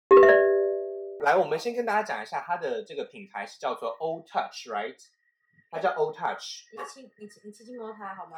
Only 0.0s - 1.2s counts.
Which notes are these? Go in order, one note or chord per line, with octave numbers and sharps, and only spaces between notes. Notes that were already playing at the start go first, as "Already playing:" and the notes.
G4
B4
E5
D5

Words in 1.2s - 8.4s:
来，我们先跟大家讲一下它的这个品牌是叫做 O Touch，right？它叫 O Touch。你亲你亲你轻轻摸它好吗？